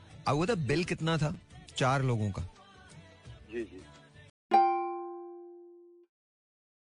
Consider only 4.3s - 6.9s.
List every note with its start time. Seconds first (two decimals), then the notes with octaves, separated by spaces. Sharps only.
4.51 F4 G5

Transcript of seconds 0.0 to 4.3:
अब वो बिल कितना था? चार लोगों का। जी जी।